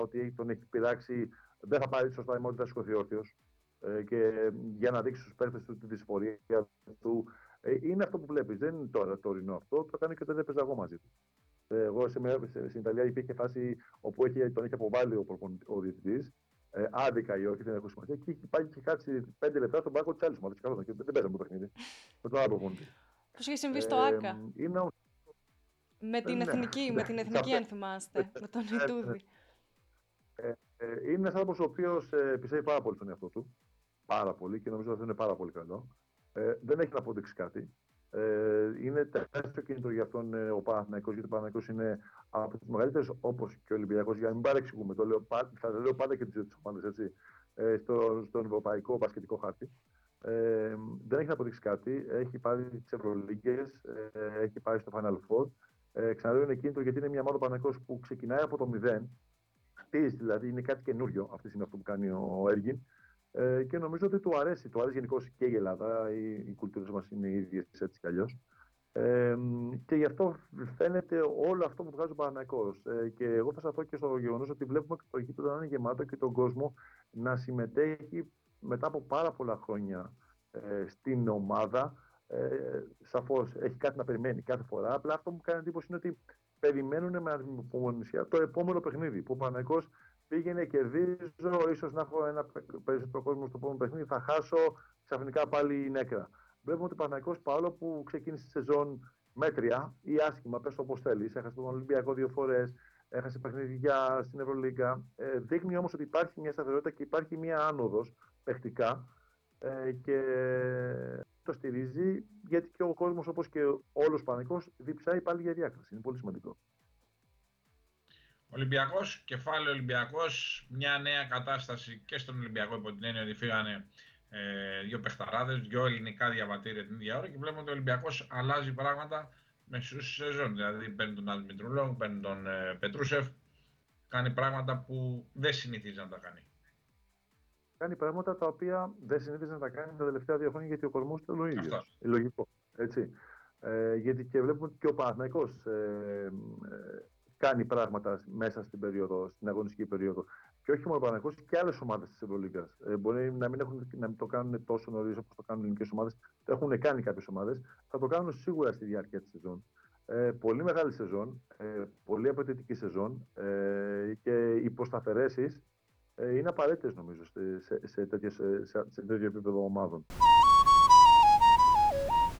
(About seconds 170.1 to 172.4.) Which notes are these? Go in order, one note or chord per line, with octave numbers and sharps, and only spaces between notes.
B5
A#5
C#6
C#6
B5
A#5
G#5
A#5
B5
G#5
C#5
A#5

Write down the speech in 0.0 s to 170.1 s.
ότι τον έχει πειράξει, δεν θα πάρει σωστά η μόνη θα σηκωθεί όρθιος. Ε, και για να δείξει στους παίχτε του τη δυσφορία του. Ε, είναι αυτό που βλέπεις. Δεν είναι τώρα το ορεινό αυτό. Το κάνει και όταν έπαιζα εγώ μαζί του. Ε, εγώ σε, σε, στην Ιταλία υπήρχε φάση όπου έχει, τον έχει αποβάλει ο, ο διαιτητής. Ε, άδικα ή όχι, δεν έχω σημασία. Και έχει πάει και κάτσει πέντε λεπτά στον πάγκο της άλλης ομάδας. Και δεν παίζαμε το παιχνίδι. Με τον άλλο προπονητή. Πώς είχε συμβεί στο ΑΚΑ. Είναι ο... Με την εθνική, με την εθνική αν θυμάστε. με τον Ιτούδη. Ε, ε, είναι ένα άνθρωπος ο οποίος ε, πιστεύει πάρα πολύ στον εαυτό του. Πάρα πολύ και νομίζω ότι είναι πάρα πολύ καλό. Ε, δεν έχει να αποδείξει κάτι. Ε, είναι τεράστιο κίνητρο για αυτόν ε, ο Παναθηναϊκός, γιατί ο Παναθηναϊκός είναι από τι μεγαλύτερε, όπως και ο Ολυμπιακός, για να μην παρεξηγούμε. Το λέω, θα το λέω πάντα και τις δύο ομάδες έτσι, ε, στο, στον ευρωπαϊκό μπασκετικό χάρτη. Ε, δεν έχει να αποδείξει κάτι. Έχει πάρει τις Ευρωλίγκες, ε, έχει πάει στο Final Four. Ε, ξαναλέω είναι κίνητρο γιατί είναι μια ομάδα Παναθηναϊκός που ξεκινάει από το μηδέν. Χτίζει δηλαδή, είναι κάτι καινούριο αυτή είναι αυτό που κάνει ο Έργιν. Ε, και νομίζω ότι του αρέσει. Του αρέσει γενικώς και η Ελλάδα. Οι, οι κουλτούρες μας είναι οι ίδιες έτσι κι αλλιώς. Ε, και γι' αυτό φαίνεται όλο αυτό που βγάζει ο Παναναϊκό. Ε, και εγώ θα σταθώ και στο γεγονός ότι βλέπουμε το γήπεδο να είναι γεμάτο και τον κόσμο να συμμετέχει μετά από πάρα πολλά χρόνια ε, στην ομάδα. Ε, Σαφώς έχει κάτι να περιμένει κάθε φορά. Απλά αυτό που μου κάνει εντύπωση είναι ότι περιμένουν με ανυπομονησία το επόμενο παιχνίδι. Που ο Παναναϊκός πήγαινε, κερδίζω, ίσως να έχω ένα περισσότερο κόσμο στο επόμενο παιχνίδι, θα χάσω, ξαφνικά πάλι η νέκρα. Βλέπουμε ότι ο Παναγικός παρόλο που ξεκίνησε τη σεζόν μέτρια ή άσχημα, πες όπως θέλεις, έχασε τον Ολυμπιακό δύο φορές, έχασε παιχνίδια στην Ευρωλίγκα. Ε, δείχνει όμως ότι υπάρχει μια σταθερότητα και υπάρχει μια άνοδος παιχτικά ε, και το στηρίζει γιατί και ο κόσμος, όπως και όλος ο Πανικός, διψάει πάλι για διάκριση. Είναι πολύ σημαντικό. Ολυμπιακός, κεφάλαιο Ολυμπιακός, μια νέα κατάσταση και στον Ολυμπιακό υπό την έννοια ότι φύγανε ε, δύο παιχταράδες, δύο ελληνικά διαβατήρια την ίδια ώρα και βλέπουμε ότι ο Ολυμπιακός αλλάζει πράγματα μεσούς σεζόν. Δηλαδή παίρνει τον Άλ Μητρούλο, παίρνει τον ε, Πετρούσεφ, κάνει πράγματα που δεν συνηθίζει να τα κάνει. Κάνει πράγματα τα οποία δεν συνήθιζε να τα κάνει τα τελευταία δύο χρόνια γιατί ο κορμός ήταν ο ίδιο. Λογικό. Έτσι. Ε, γιατί και βλέπουμε ότι και ο Παναθηναϊκός ε, ε, κάνει πράγματα μέσα στην, περίοδο, στην αγωνιστική περίοδο. Και όχι μόνο ο Παναγιώ, και άλλες ομάδες της Ευρωλίγκας. Ε, μπορεί να μην, έχουν, να μην το κάνουν τόσο νωρίς όπως το κάνουν οι ελληνικές ομάδες. Το έχουν κάνει κάποιες ομάδες. Θα το κάνουν σίγουρα στη διάρκεια της σεζόν. Ε, πολύ μεγάλη σεζόν, ε, πολύ απαιτητική σεζόν ε, και οι προσθαφαιρέσεις ε, είναι απαραίτητες νομίζω σε, σε, σε, τέτοιες, σε, σε τέτοιο επίπεδο ομάδων.